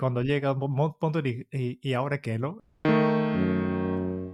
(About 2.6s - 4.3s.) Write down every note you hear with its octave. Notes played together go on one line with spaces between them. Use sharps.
D#3 A3
F#2